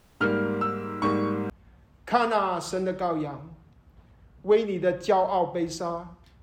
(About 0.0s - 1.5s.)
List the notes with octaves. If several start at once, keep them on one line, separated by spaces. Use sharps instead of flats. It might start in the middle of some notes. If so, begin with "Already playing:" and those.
G#2 G3 A#3 F6
E6
G#2 G3 A#3 C#6